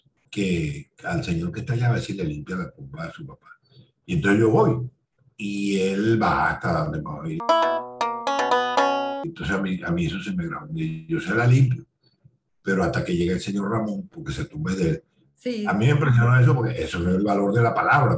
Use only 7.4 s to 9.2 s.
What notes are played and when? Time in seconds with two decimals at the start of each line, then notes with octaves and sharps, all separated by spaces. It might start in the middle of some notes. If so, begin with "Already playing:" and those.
Already playing: A#3
7.49 E4
7.62 B2
8.01 A#3
8.27 C#4
8.39 B2
8.51 B3
8.77 B2 C#4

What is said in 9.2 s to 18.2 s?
Entonces a mí, a mí eso se me grabó. Yo se la limpio, pero hasta que llegue el señor Ramón, porque se tumbe de él. Sí. A mí me impresionó eso porque eso es el valor de la palabra.